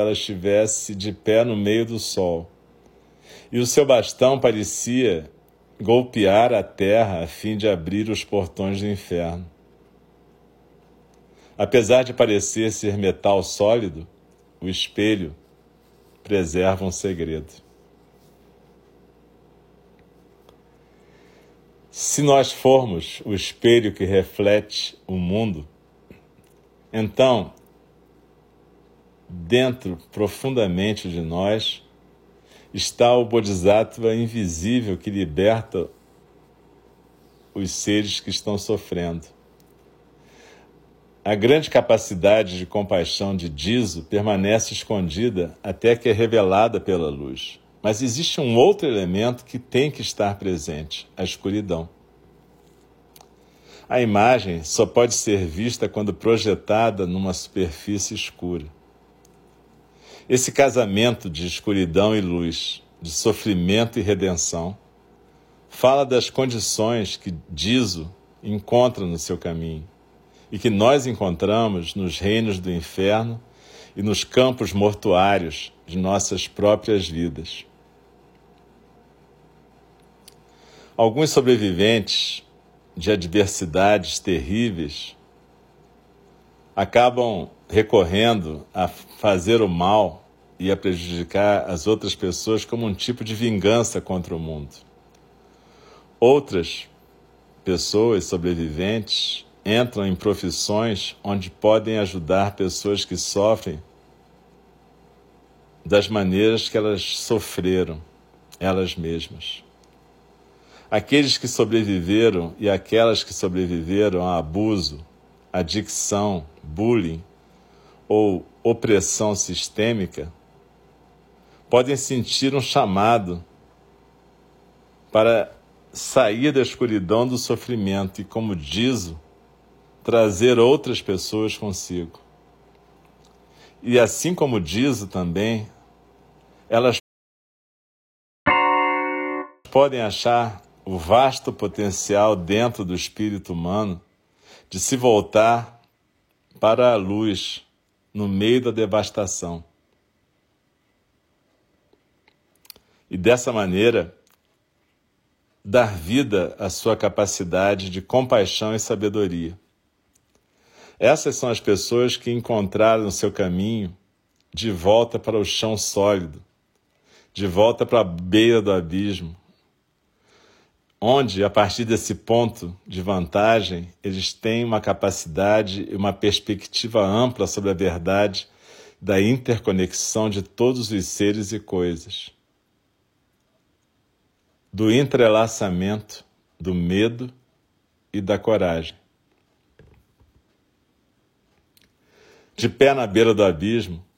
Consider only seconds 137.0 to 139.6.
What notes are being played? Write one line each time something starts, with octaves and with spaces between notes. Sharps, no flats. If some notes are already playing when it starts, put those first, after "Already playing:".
D4 F#4 C5 A#5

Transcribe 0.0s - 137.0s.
ela estivesse de pé no meio do sol. E o seu bastão parecia golpear a terra a fim de abrir os portões do inferno. Apesar de parecer ser metal sólido, o espelho preserva um segredo. Se nós formos o espelho que reflete o mundo, então, dentro profundamente de nós, está o Bodhisattva invisível que liberta os seres que estão sofrendo. A grande capacidade de compaixão de Dizo permanece escondida até que é revelada pela luz. Mas existe um outro elemento que tem que estar presente: a escuridão. A imagem só pode ser vista quando projetada numa superfície escura. Esse casamento de escuridão e luz, de sofrimento e redenção, fala das condições que Dizo encontra no seu caminho e que nós encontramos nos reinos do inferno e nos campos mortuários de nossas próprias vidas. Alguns sobreviventes de adversidades terríveis acabam recorrendo a fazer o mal e a prejudicar as outras pessoas como um tipo de vingança contra o mundo. Outras pessoas sobreviventes entram em profissões onde podem ajudar pessoas que sofrem das maneiras que elas sofreram, elas mesmas. Aqueles que sobreviveram e aquelas que sobreviveram a abuso, adicção, bullying ou opressão sistêmica podem sentir um chamado para sair da escuridão do sofrimento e, como diz, trazer outras pessoas consigo. E assim como diz também, elas